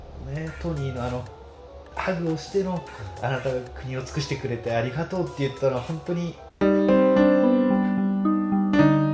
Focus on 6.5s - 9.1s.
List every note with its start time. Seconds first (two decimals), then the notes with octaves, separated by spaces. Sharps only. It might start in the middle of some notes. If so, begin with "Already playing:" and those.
6.61 G3 D#4
6.88 G3 C4
7.16 G3 D4
7.43 B3
7.70 G3
7.98 G3
8.25 D#4
8.52 G3
8.73 D4
8.79 D3 D#4